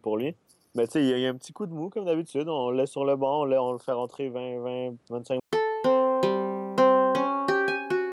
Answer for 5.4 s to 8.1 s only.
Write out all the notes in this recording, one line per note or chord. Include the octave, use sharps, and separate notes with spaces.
A4
C4
G3
C4
C#4
G4
G#5
F#4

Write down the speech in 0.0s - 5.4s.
pour lui. Mais tu sais, il y, a- il y a un petit coup de mou, comme d'habitude. On le laisse sur le banc, on le, on le fait rentrer 20, 20, 25